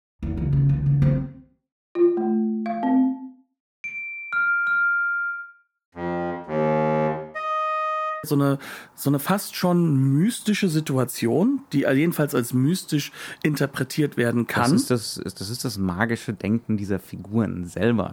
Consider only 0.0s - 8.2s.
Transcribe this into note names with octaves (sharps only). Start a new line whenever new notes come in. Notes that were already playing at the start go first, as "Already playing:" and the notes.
E2
C#2
C#3
C#2
D3
C4
F4
A3
F5
C4
D7
F6
F6
F2
D#2
D#5